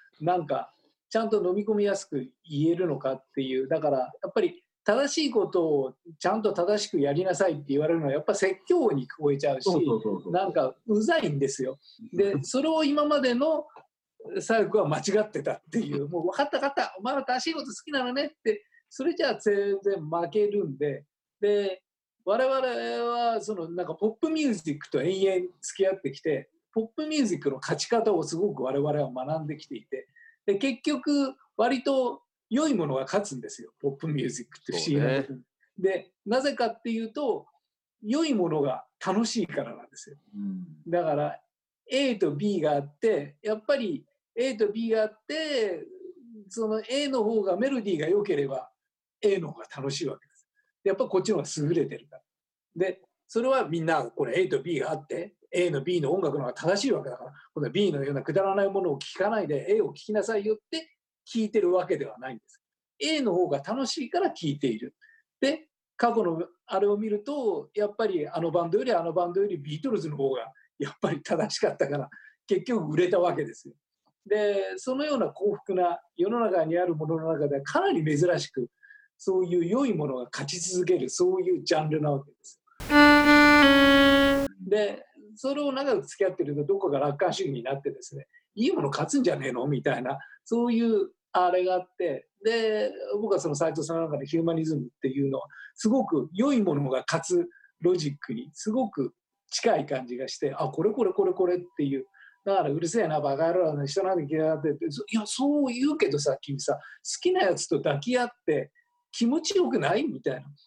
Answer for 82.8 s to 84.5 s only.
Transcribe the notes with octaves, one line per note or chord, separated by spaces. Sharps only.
D4
D4
C#4